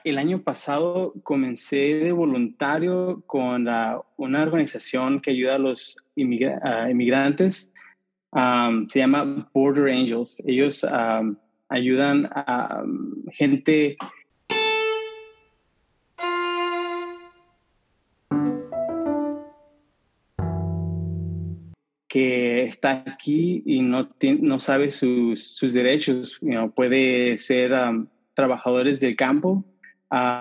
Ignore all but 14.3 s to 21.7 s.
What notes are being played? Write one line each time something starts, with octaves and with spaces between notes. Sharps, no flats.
A4
F4
D3
B3
E5
E4
D4
F#2 E3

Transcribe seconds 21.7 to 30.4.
que está aquí y no, no sabe sus, sus derechos. puede ser um, trabajadores del campo